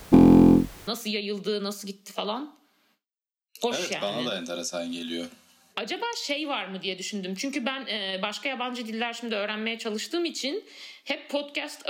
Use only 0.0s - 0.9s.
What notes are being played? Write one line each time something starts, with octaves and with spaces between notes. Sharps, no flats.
F1